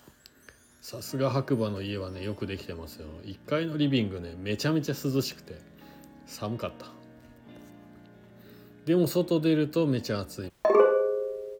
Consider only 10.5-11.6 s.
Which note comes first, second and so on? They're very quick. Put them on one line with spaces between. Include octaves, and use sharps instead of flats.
D#5 G4 G#4 C5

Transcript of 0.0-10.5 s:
さすが白馬の家はねよくできてますよ。1階のリビングねめちゃめちゃ涼しくて 寒かった。でも外出るとめちゃ暑い。